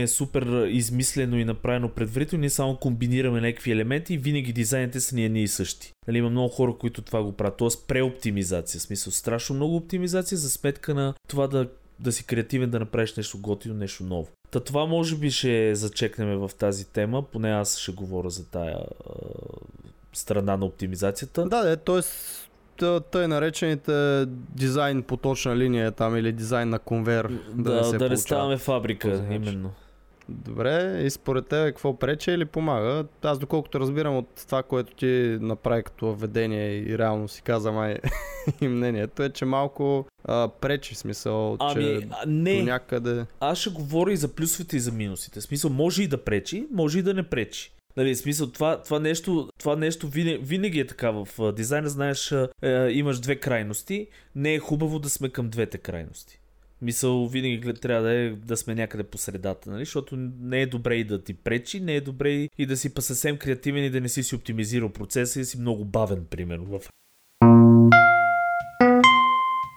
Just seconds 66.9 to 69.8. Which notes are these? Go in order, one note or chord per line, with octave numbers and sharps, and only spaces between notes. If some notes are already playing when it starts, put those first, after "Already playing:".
A#2
F5
B3
C6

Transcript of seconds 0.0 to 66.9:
е супер измислено и направено предварително, ние само комбинираме някакви елементи и винаги дизайните са ни едни и същи. Нали, има много хора, които това го правят, т.е. преоптимизация, в смисъл страшно много оптимизация за сметка на това да да си креативен, да направиш нещо готино, нещо ново. Та това може би ще зачекнем в тази тема, поне аз ще говоря за тая а, страна на оптимизацията. Да, да, т.е. тъй наречените дизайн по точна линия там или дизайн на конвейер. Да, да, не, да не ставаме фабрика, именно. Добре, и според тебе какво прече или помага? Аз доколкото разбирам от това, което ти направи като введение и реално си каза май и мнението е, че малко а, пречи смисъл, ами, че не. до някъде... Аз ще говоря и за плюсовете и за минусите. Смисъл, може и да пречи, може и да не пречи. Нали, смисъл, това, това нещо, това нещо винаги, винаги е така в дизайна, знаеш, е, имаш две крайности. Не е хубаво да сме към двете крайности. Мисъл, винаги трябва да, е, да сме някъде по средата, нали? защото не е добре и да ти пречи, не е добре и да си па съвсем креативен и да не си си оптимизирал процеса и си много бавен, примерно, в